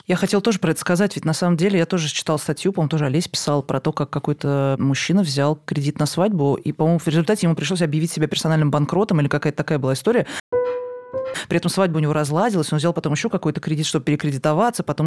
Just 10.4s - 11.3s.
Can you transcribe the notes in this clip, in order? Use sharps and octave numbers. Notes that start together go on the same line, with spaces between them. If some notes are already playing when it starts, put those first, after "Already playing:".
B4
C5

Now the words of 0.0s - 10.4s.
Я хотел тоже про это сказать, ведь на самом деле я тоже читал статью, по-моему, тоже Олесь писал про то, как какой-то мужчина взял кредит на свадьбу, и, по-моему, в результате ему пришлось объявить себя персональным банкротом или какая-то такая была история.